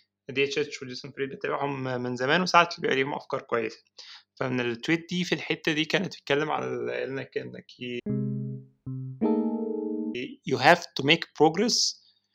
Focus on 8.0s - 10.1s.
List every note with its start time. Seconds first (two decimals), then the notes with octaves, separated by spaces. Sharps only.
8.06 C3 G#3
8.87 C3
9.21 A3 A#3 D#4 G#4 A4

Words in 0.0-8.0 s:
DHH وجيسون فريد بتابعهم من زمان وساعات بيبقى ليهم أفكار كويسة. فمن ال tweet دي في الحتة دي كانت بتتكلم على انك انك